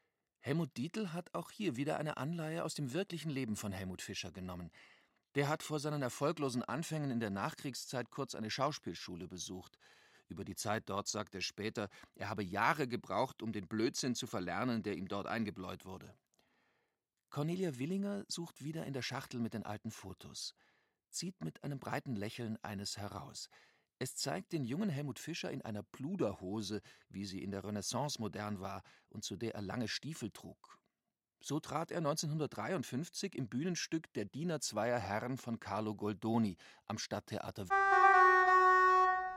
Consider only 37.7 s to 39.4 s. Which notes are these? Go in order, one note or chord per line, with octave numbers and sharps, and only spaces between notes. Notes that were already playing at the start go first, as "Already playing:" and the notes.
Already playing: G4
F#4
G4
F#4
F#4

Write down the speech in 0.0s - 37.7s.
Helmut Dietl hat auch hier wieder eine Anleihe aus dem wirklichen Leben von Helmut Fischer genommen. Der hat vor seinen erfolglosen Anfängen in der Nachkriegszeit kurz eine Schauspielschule besucht. Über die Zeit dort sagt er später, er habe Jahre gebraucht, um den Blödsinn zu verlernen, der ihm dort eingebläut wurde. Cornelia Willinger sucht wieder in der Schachtel mit den alten Fotos, zieht mit einem breiten Lächeln eines heraus. Es zeigt den jungen Helmut Fischer in einer Pluderhose, wie sie in der Renaissance modern war und zu der er lange Stiefel trug. So trat er 1953 im Bühnenstück Der Diener zweier Herren von Carlo Goldoni am Stadttheater